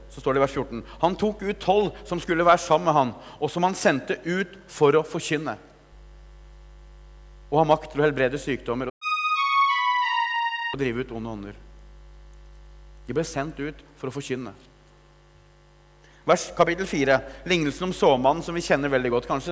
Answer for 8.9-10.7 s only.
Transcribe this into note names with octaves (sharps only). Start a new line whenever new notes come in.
D#6
C#6
B5
A#5